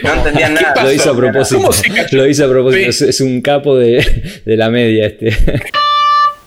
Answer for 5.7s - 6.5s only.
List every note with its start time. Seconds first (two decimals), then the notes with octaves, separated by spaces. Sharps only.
5.75 D5